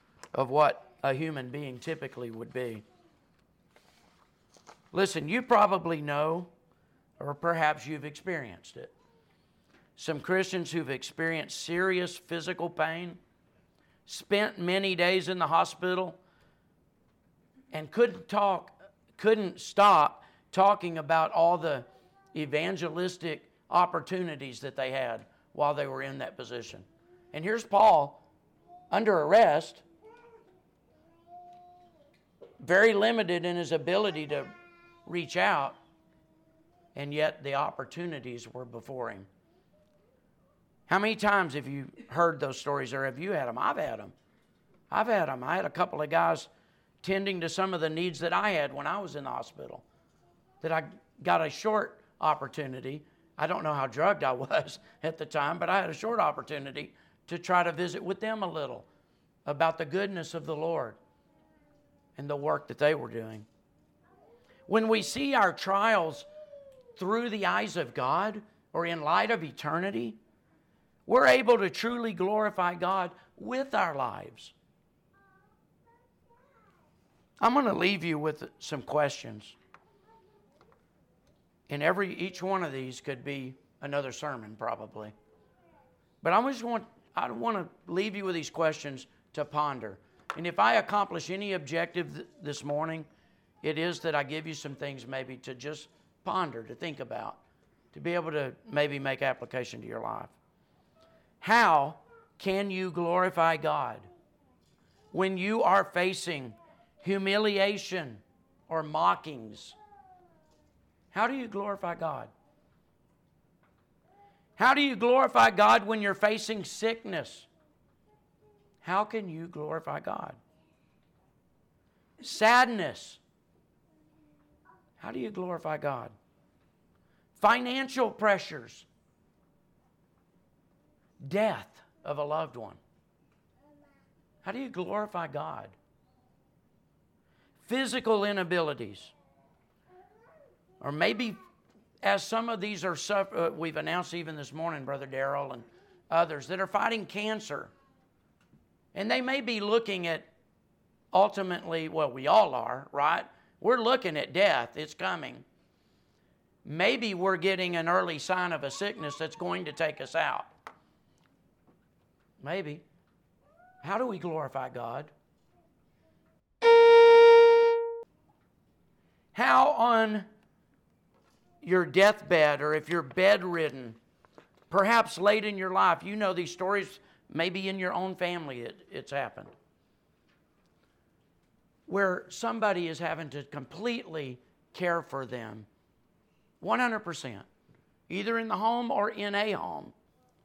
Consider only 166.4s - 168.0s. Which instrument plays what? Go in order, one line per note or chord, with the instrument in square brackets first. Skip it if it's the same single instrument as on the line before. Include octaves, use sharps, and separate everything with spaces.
[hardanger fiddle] A#4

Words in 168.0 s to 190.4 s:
How on your deathbed or if you're bedridden, perhaps late in your life, you know these stories, maybe in your own family it, it's happened, where somebody is having to completely care for them 100%, either in the home or in a home.